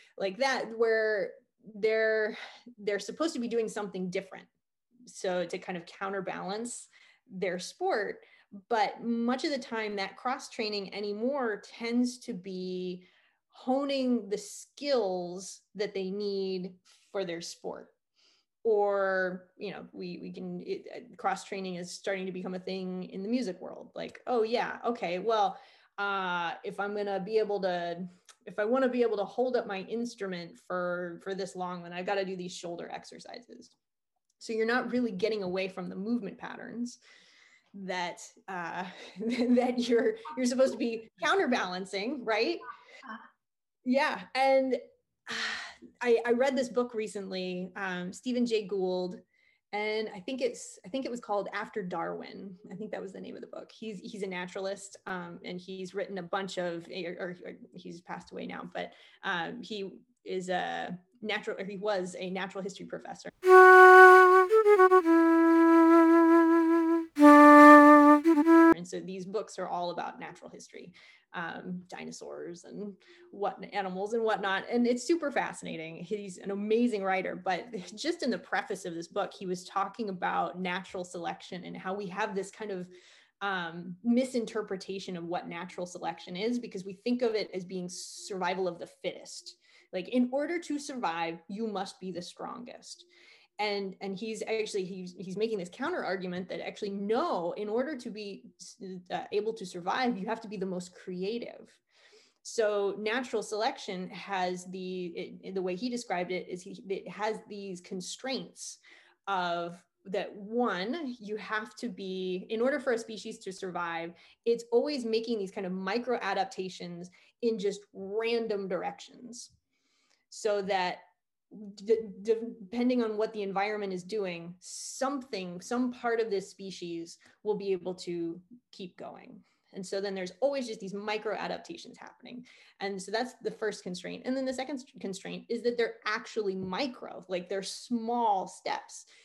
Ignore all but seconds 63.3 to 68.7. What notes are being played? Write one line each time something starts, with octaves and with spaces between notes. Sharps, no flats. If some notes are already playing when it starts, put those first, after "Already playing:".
F#4
A4
G#4
F#4
F#4
E4
D4
E4
D4
E4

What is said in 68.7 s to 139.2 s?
And so these books are all about natural history um, dinosaurs and what animals and whatnot. And it's super fascinating. He's an amazing writer but just in the preface of this book he was talking about natural selection and how we have this kind of um, misinterpretation of what natural selection is because we think of it as being survival of the fittest. Like in order to survive you must be the strongest and and he's actually he's he's making this counter argument that actually no in order to be uh, able to survive you have to be the most creative. So natural selection has the it, the way he described it is he it has these constraints of that one you have to be in order for a species to survive it's always making these kind of micro adaptations in just random directions. So that d- depending on what the environment is doing, something, some part of this species will be able to keep going. And so then there's always just these micro adaptations happening. And so that's the first constraint. And then the second constraint is that they're actually micro, like they're small steps.